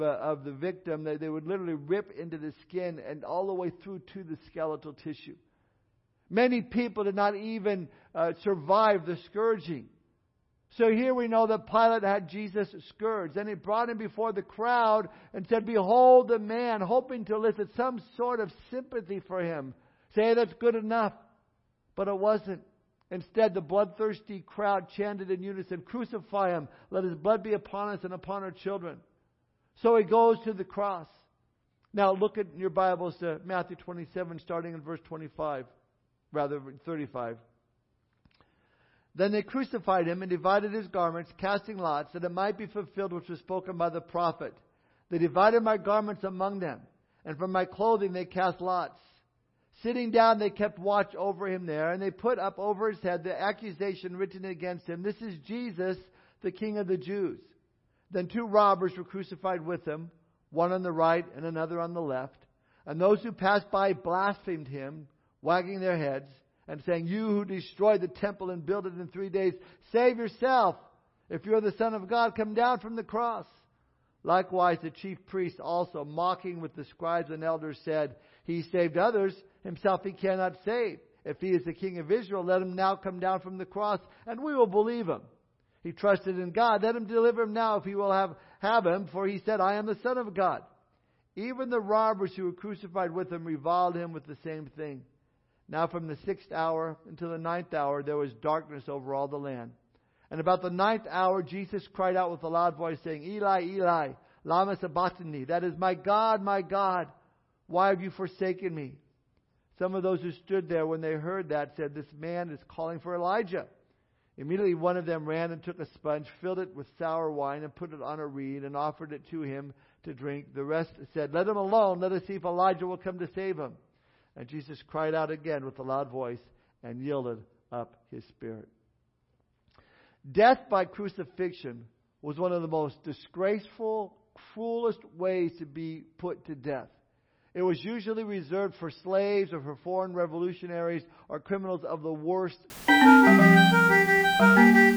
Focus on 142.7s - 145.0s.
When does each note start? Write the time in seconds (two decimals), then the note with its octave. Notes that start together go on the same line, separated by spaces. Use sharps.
142.88 D4 G5
143.01 C4 A#4
143.23 G3 G4
143.39 F3 G4
143.56 G5
143.72 A#4
143.90 G4
144.06 G4
144.24 G5
144.40 G3 A#4
144.56 A#3 G4
144.74 G4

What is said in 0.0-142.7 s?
of the victim, they, they would literally rip into the skin and all the way through to the skeletal tissue. Many people did not even uh, survive the scourging. So here we know that Pilate had Jesus scourged. Then he brought him before the crowd and said, Behold the man, hoping to elicit some sort of sympathy for him say that's good enough. But it wasn't. Instead, the bloodthirsty crowd chanted in unison, Crucify him! Let his blood be upon us and upon our children. So he goes to the cross. Now look at your Bibles to Matthew 27, starting in verse 25, rather 35. Then they crucified him and divided his garments, casting lots, that it might be fulfilled which was spoken by the prophet. They divided my garments among them, and from my clothing they cast lots. Sitting down, they kept watch over him there, and they put up over his head the accusation written against him This is Jesus, the King of the Jews. Then two robbers were crucified with him, one on the right and another on the left. And those who passed by blasphemed him, wagging their heads, and saying, You who destroyed the temple and built it in three days, save yourself. If you're the Son of God, come down from the cross. Likewise, the chief priests also, mocking with the scribes and elders, said, He saved others himself he cannot save. If he is the king of Israel, let him now come down from the cross, and we will believe him. He trusted in God. Let him deliver him now if he will have, have him, for he said, I am the Son of God. Even the robbers who were crucified with him reviled him with the same thing. Now from the sixth hour until the ninth hour there was darkness over all the land. And about the ninth hour Jesus cried out with a loud voice, saying, Eli, Eli, lama sabachthani. That is, my God, my God, why have you forsaken me? Some of those who stood there when they heard that said, This man is calling for Elijah. Immediately one of them ran and took a sponge, filled it with sour wine, and put it on a reed, and offered it to him to drink. The rest said, Let him alone. Let us see if Elijah will come to save him. And Jesus cried out again with a loud voice and yielded up his spirit. Death by crucifixion was one of the most disgraceful, cruelest ways to be put to death. It was usually reserved for slaves or for foreign revolutionaries or criminals of the worst